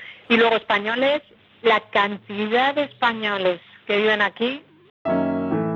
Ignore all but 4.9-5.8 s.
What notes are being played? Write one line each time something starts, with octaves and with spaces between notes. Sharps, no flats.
F#2 D#3 F#3 A#3 C#4 E5
A2 E3 A3